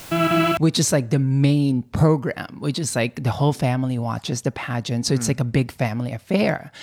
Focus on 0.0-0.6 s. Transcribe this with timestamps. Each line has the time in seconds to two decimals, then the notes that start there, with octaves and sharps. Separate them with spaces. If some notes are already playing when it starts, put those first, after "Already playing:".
0.11 E3 E4
0.31 E3 E4